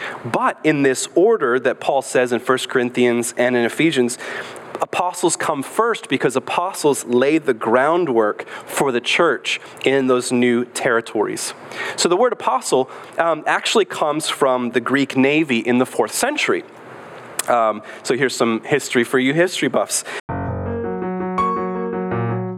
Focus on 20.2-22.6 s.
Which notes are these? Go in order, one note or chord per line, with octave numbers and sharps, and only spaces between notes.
F#1
F#1
A#3
F#3
F#3
F#3
A#3 C#6
F#3
A#3
F#3
A#2
F#3